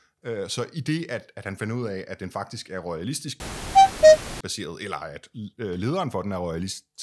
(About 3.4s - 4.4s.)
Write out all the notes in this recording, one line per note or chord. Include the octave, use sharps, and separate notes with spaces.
G5
D#5